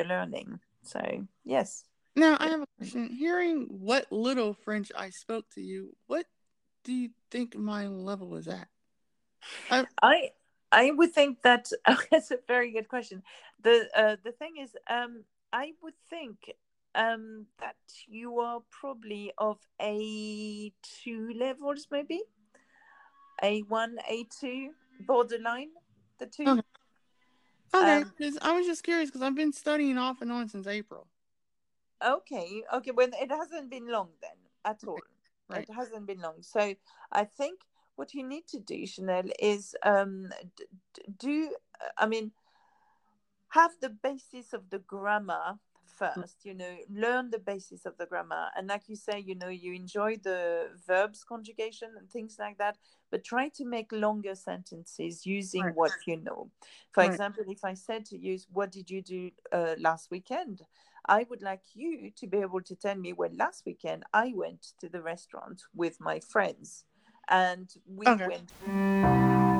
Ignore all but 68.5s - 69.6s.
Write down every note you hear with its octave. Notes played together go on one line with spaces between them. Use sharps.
G3
C2